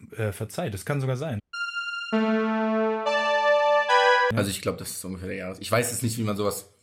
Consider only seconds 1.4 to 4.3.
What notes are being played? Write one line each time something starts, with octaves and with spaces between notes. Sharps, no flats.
F6
A3
D5 A5
B4 G5 B5 G#6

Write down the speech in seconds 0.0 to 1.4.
Äh, verzeiht, das kann sogar sein.